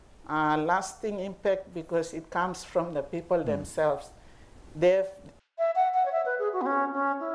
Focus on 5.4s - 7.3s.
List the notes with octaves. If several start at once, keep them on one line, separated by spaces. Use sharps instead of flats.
E5
F#5
F#5
C#5
E5
B4
G#4
F#4
B3
C#4
C#4
E4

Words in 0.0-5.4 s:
uh, lasting impact because it comes from the people mm. themselves. They've,